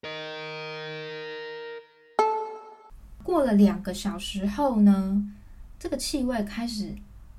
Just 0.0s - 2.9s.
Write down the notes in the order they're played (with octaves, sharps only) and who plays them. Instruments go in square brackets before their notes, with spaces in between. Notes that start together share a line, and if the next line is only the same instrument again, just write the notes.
[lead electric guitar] A#4 D#5
[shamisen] A4